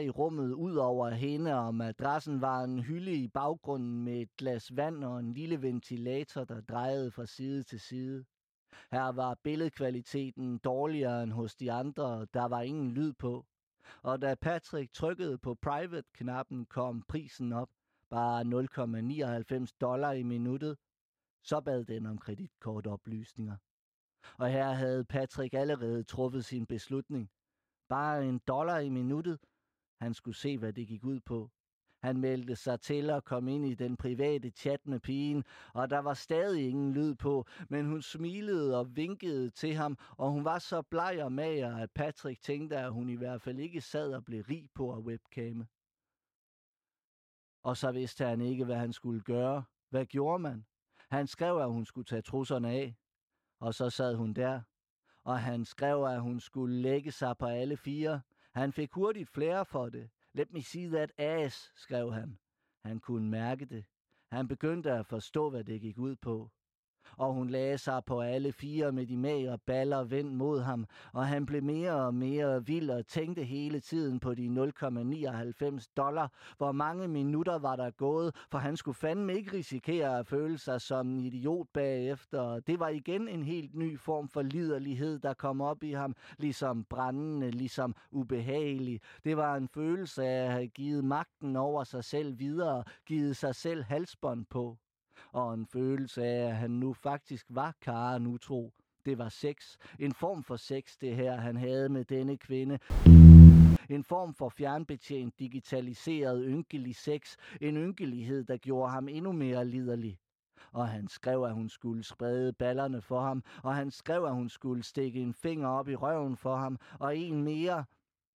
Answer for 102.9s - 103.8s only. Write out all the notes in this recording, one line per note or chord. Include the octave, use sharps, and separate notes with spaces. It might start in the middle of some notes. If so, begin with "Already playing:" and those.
E2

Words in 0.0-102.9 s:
i rummet ud over hende og madrassen, var en hylde i baggrunden med et glas vand og en lille ventilator, der drejede fra side til side. Her var billedkvaliteten dårligere end hos de andre, der var ingen lyd på. Og da Patrick trykkede på private-knappen, kom prisen op. Bare 0,99 dollar i minuttet. Så bad den om kreditkortoplysninger. Og her havde Patrick allerede truffet sin beslutning. Bare en dollar i minuttet. Han skulle se, hvad det gik ud på. Han meldte sig til at komme ind i den private chat med pigen, og der var stadig ingen lyd på, men hun smilede og vinkede til ham, og hun var så bleg og mager, at Patrick tænkte, at hun i hvert fald ikke sad og blev rig på at webcame. Og så vidste han ikke, hvad han skulle gøre. Hvad gjorde man? Han skrev, at hun skulle tage trusserne af, og så sad hun der. Og han skrev, at hun skulle lægge sig på alle fire. Han fik hurtigt flere for det. Let me see that ass, skrev han. Han kunne mærke det. Han begyndte at forstå, hvad det gik ud på og hun lagde sig på alle fire med de magre baller vendt mod ham, og han blev mere og mere vild og tænkte hele tiden på de 0,99 dollar. Hvor mange minutter var der gået, for han skulle fandme ikke risikere at føle sig som en idiot bagefter. Det var igen en helt ny form for liderlighed, der kom op i ham, ligesom brændende, ligesom ubehagelig. Det var en følelse af at have givet magten over sig selv videre, givet sig selv halsbånd på og en følelse af, at han nu faktisk var Karen utro. Det var sex. En form for sex, det her, han havde med denne kvinde.